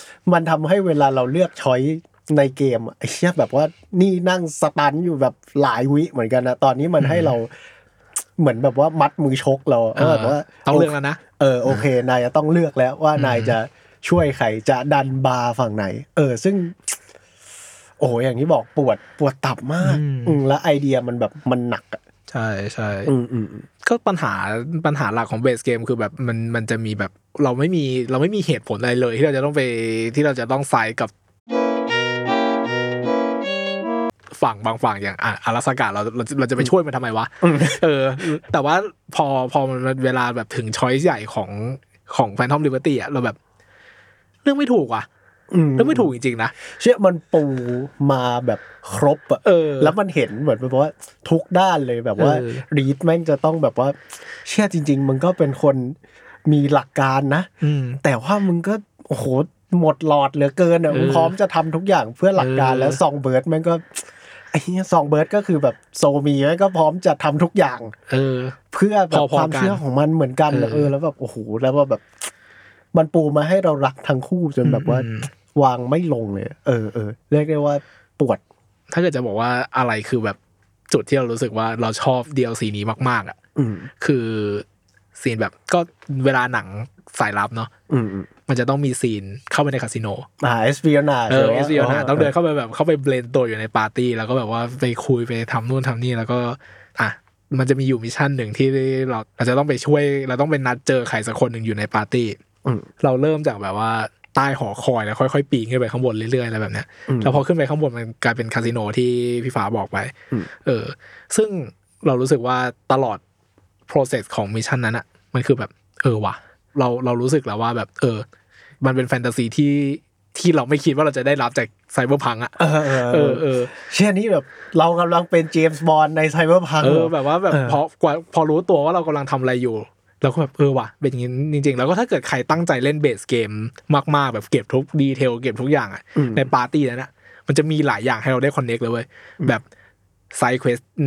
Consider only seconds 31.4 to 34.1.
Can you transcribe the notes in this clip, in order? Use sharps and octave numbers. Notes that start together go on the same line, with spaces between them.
A#3 C#4 E4 B4
B2 A#4
A#3 C#4 E4 G4
B2 A#4
A#3 C#4 E4 B4
G3 C#5
A#3 E4